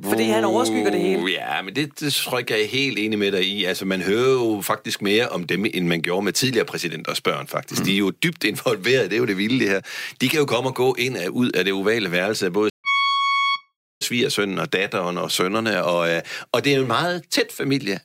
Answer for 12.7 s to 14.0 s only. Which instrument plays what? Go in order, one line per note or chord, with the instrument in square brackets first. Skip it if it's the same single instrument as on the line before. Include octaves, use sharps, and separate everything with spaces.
[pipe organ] C#6